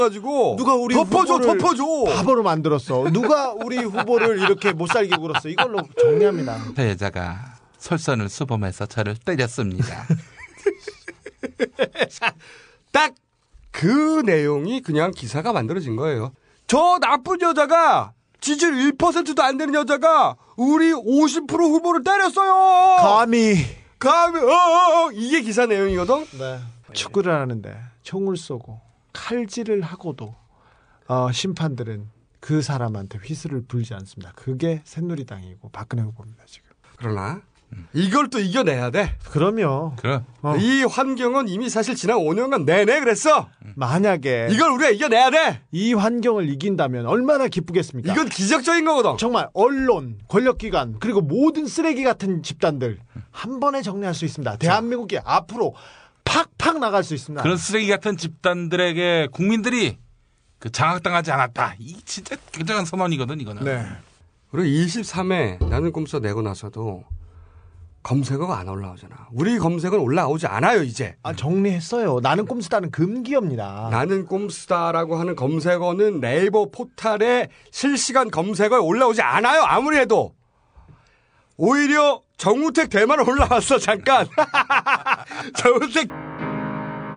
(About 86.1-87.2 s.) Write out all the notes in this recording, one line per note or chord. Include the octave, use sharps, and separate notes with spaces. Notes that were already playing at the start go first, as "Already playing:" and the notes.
Already playing: E1 D2 C3 D#3
E1 D2 C3 D#3 G#3